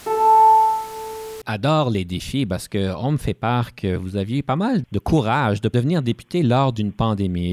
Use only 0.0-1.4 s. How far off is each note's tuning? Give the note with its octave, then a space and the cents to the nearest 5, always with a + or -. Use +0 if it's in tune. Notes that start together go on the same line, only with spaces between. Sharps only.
A4 +0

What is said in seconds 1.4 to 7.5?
adore les défis parce qu'on me fait part que vous aviez pas mal de courage de devenir député lors d'une pandémie.